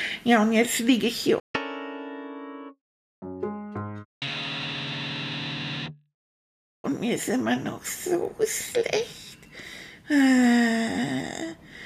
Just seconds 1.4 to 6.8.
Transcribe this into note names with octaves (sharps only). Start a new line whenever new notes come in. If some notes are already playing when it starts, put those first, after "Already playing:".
C#4 D4 E4 A4 A#4
F#2
G#3
G#2
D#2 C#3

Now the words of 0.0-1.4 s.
Ja, und jetzt liege ich hier